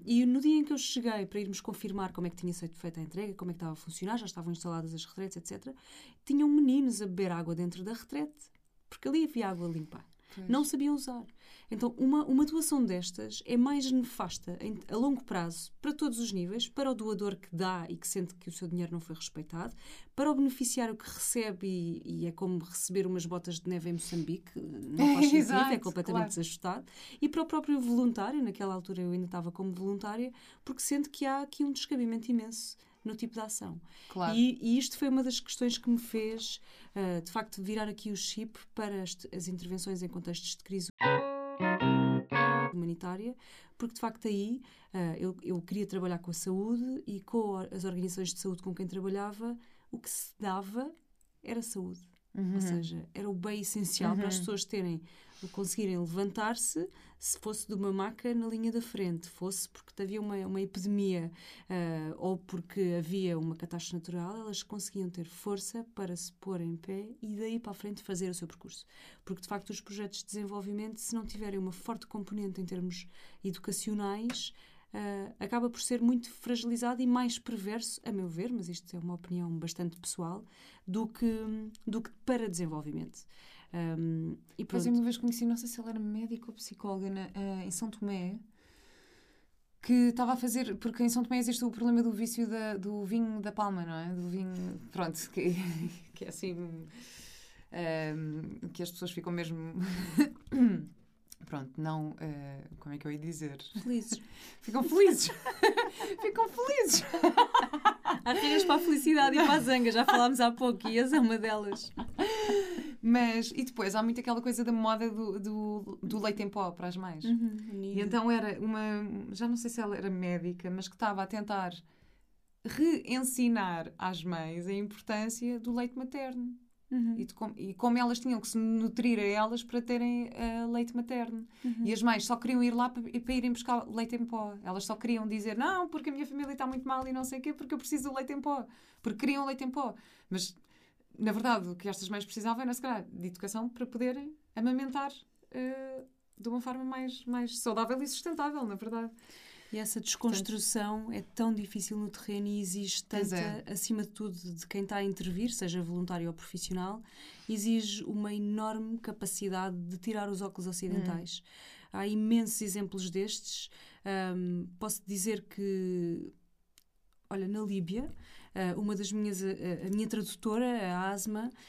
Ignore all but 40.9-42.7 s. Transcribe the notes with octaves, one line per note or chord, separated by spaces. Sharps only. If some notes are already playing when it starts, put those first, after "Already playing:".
C#3 B4 C5 G5 A#5 B5
C#4
F#3 D#4 F4
C2 F2 C3 A#4
C#3 A#3 B3 C#5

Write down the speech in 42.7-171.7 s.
humanitária, porque, de facto, aí uh, eu, eu queria trabalhar com a saúde e com as organizações de saúde com quem trabalhava, o que se dava era saúde. Uhum. Ou seja, era o bem essencial uhum. para as uhum. pessoas terem, conseguirem levantar-se se fosse de uma maca na linha da frente, fosse porque havia uma, uma epidemia uh, ou porque havia uma catástrofe natural, elas conseguiam ter força para se pôr em pé e daí para a frente fazer o seu percurso. Porque de facto os projetos de desenvolvimento, se não tiverem uma forte componente em termos educacionais, uh, acaba por ser muito fragilizado e mais perverso, a meu ver, mas isto é uma opinião bastante pessoal, do que, do que para desenvolvimento. Um, e pois uma vez conheci, não sei se ela era médica ou psicóloga na, uh, em São Tomé, que estava a fazer, porque em São Tomé existe o problema do vício da, do vinho da palma, não é? Do vinho, pronto, que, que é assim. Um, que as pessoas ficam mesmo pronto, não. Uh, como é que eu ia dizer? Felizes. Ficam felizes. Ficam felizes. Há filhas para a felicidade e para a zanga, já falámos há pouco e essa é uma delas. Mas, e depois, há muito aquela coisa da moda do, do, do leite em pó para as mães. Uhum, e então era uma. Já não sei se ela era médica, mas que estava a tentar reensinar às mães a importância do leite materno. Uhum. E, com, e, como elas tinham que se nutrir a elas para terem uh, leite materno. Uhum. E as mães só queriam ir lá para, para, irem buscar leite em pó. Elas só queriam dizer, não, porque a minha família está muito mal e não sei o quê, porque eu preciso do leite em pó. Porque queriam leite em pó. Mas, na verdade, o que estas mães precisavam era, se calhar, de educação para poderem amamentar uh, de uma forma mais, mais saudável e sustentável, na verdade. E essa desconstrução Portanto, é tão difícil no terreno e exige tanta, é. acima de tudo, de quem está a intervir, seja voluntário ou profissional, exige uma enorme capacidade de tirar os óculos ocidentais. Hum. Há imensos exemplos destes. Um, posso dizer que olha, na Líbia, uma das minhas, a minha tradutora, a Asma,